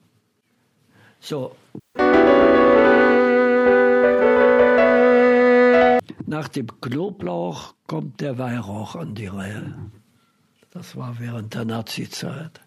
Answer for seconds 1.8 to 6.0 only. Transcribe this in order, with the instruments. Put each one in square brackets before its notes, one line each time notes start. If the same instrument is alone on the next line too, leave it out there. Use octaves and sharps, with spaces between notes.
[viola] B3 [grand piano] D4 F#4
[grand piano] E4 G4
C#4 E4
E4 G4
C#5
B4
A4
G4 B4
G4 B4
B4 D5
[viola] B3 [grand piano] A4 C#5
[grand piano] B4
A4 C#5
B4 D5
C#5 E5
E5
F#5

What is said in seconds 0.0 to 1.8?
So,